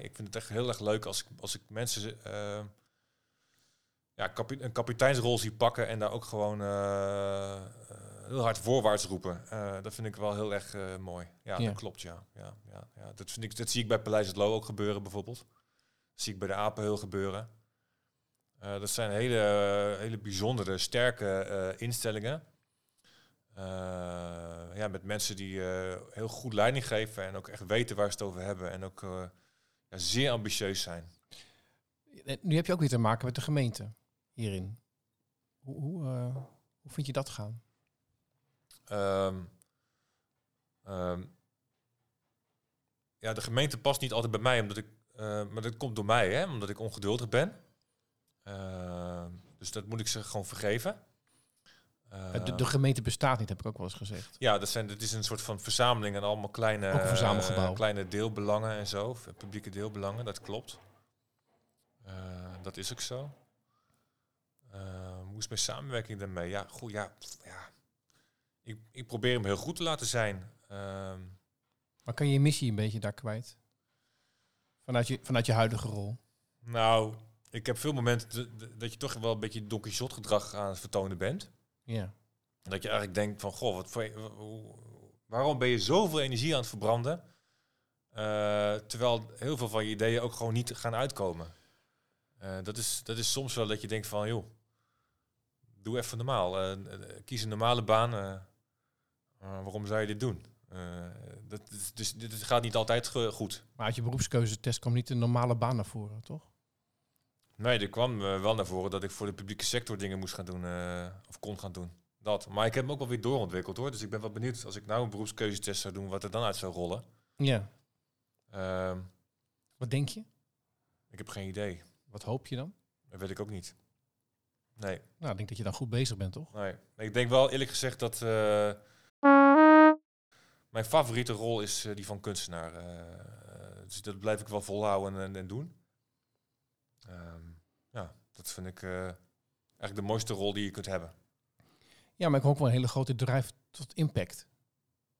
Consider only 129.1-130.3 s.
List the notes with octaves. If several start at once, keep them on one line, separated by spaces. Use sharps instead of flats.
C#4
D#4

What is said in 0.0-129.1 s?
Ik vind het echt heel erg leuk als ik, als ik mensen eh, ja, kapi- een kapiteinsrol zie pakken en daar ook gewoon eh, heel hard voorwaarts roepen. Dat vind ik wel heel erg mooi. Ja, Ja. dat klopt, ja. ja, ja, ja. Dat, vind ik, dat zie ik bij Paleis het Loo ook gebeuren bijvoorbeeld. Dat zie ik bij de Apen heel gebeuren. Dat zijn hele, hele bijzondere, sterke instellingen. Eh, ja, met mensen die eh, heel goed leiding geven en ook echt weten waar ze het over hebben. En ook eh, ja, zeer ambitieus zijn. Nu heb je ook weer te maken met de gemeente hierin. Hoe, hoe, hoe vind je dat gaan? Ehm, ehm, ja, de gemeente past niet altijd bij mij, omdat ik, maar dat komt door mij, hè, omdat ik ongeduldig ben. Ehm, dus dat moet ik ze gewoon vergeven. Eh, de, de gemeente bestaat niet, heb ik ook wel eens gezegd. Ja, dat, zijn, dat is een soort van verzameling en allemaal kleine, verzamelgebouw. eh, kleine deelbelangen en zo. of Publieke deelbelangen, dat klopt. Eh, dat is ook zo. Eh, hoe is mijn samenwerking daarmee? Ja, goed, ja. ja. Ik, ik probeer hem heel goed te laten zijn. Ehm, Maar kan je je missie een beetje daar kwijt? Vanuit je, vanuit je huidige rol. nou, ik heb veel momenten dat je toch wel een beetje Don Quixote gedrag aan het vertonen bent. Ja. Dat je eigenlijk denkt van, goh, wat waarom ben je zoveel energie aan het verbranden? eh, terwijl heel veel van je ideeën ook gewoon niet gaan uitkomen. Eh, dat, is, dat is soms wel dat je denkt van, joh, doe even normaal. Eh, kies een normale baan. waarom zou je dit doen? Dat, is- dus dit gaat niet altijd goed. Maar uit je beroepskeuzetest kwam niet een normale baan naar voren, toch? Nee, er kwam eh, wel naar voren dat ik voor de publieke sector dingen moest gaan doen. eh, of kon gaan doen. Dat. Maar ik heb hem ook wel weer doorontwikkeld hoor. Dus ik ben wel benieuwd als ik nou een beroepskeuzetest zou doen, wat er dan uit zou rollen. Ja. Ehm, Wat denk je? ik heb geen idee. Wat hoop je dan? Dat weet ik ook niet. Nee, Nou, ik denk dat je dan goed bezig bent, toch? nee. Ik denk wel eerlijk gezegd dat eh,